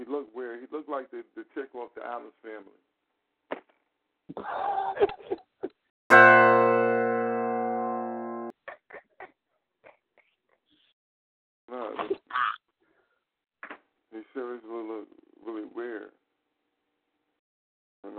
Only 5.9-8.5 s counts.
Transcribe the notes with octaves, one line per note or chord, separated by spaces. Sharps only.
A#2 C5 E5 F#5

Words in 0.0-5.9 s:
he looked weird. He looked like the the chick off the Addams Family.